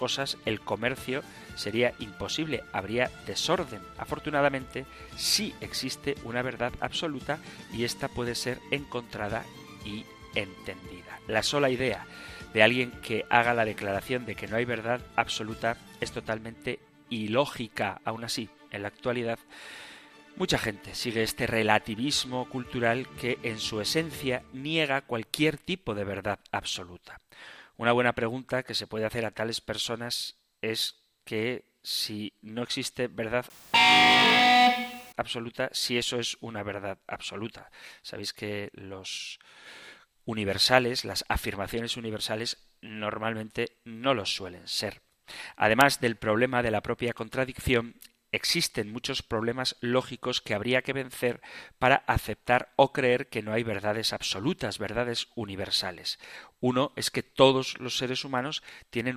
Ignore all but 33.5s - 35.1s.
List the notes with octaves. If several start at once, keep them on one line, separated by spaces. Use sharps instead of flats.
B3 A#5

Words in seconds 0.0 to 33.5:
cosas, el comercio sería imposible, habría desorden. Afortunadamente, sí existe una verdad absoluta y esta puede ser encontrada y entendida. La sola idea de alguien que haga la declaración de que no hay verdad absoluta es totalmente ilógica. Aún así, en la actualidad, mucha gente sigue este relativismo cultural que en su esencia niega cualquier tipo de verdad absoluta. Una buena pregunta que se puede hacer a tales personas es que si no existe verdad